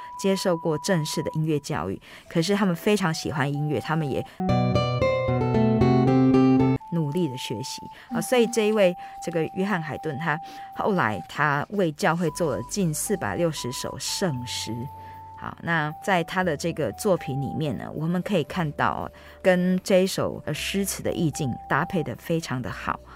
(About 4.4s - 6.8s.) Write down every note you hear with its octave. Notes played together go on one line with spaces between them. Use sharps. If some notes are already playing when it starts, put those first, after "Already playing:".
Already playing: F#3
B2 D5
B2 D5
B2 C5
B2
A4
A3
C3 F#4
C4 G4
C3 G4
C3 A4